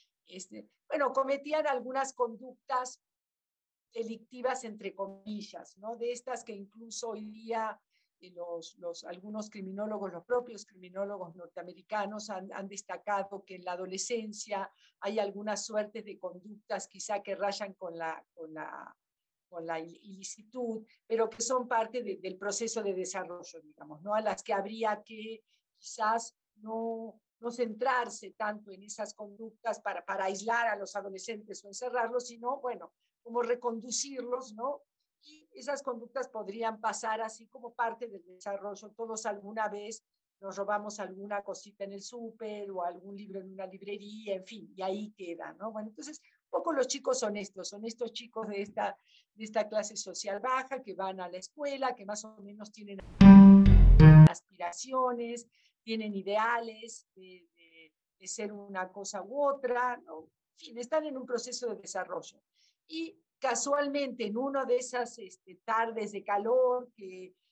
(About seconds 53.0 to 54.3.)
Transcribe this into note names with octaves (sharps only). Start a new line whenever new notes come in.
G3
F1
D#3